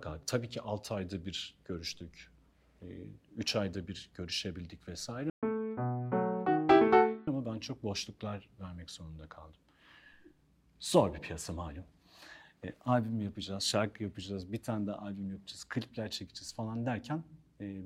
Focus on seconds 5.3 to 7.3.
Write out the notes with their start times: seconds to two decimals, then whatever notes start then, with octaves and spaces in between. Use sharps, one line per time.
5.43 A3
5.77 B2
6.12 F#3 A3
6.46 D#3 F#4
6.69 E4 G4
6.81 A3
6.92 F#4 A4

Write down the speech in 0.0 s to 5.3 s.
kaldık. Tabii ki 6 ayda bir görüştük. E, üç ayda bir görüşebildik vesaire